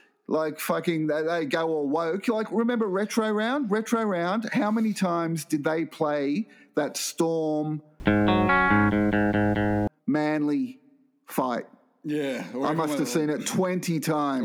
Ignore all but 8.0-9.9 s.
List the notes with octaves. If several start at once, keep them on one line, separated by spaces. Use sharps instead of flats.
G#2
F#3
C#4
G#2
G#2
G#2
G#2
G#2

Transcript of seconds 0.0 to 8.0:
like fucking, they, they go all woke. Like, remember Retro Round? Retro Round, how many times did they play that Storm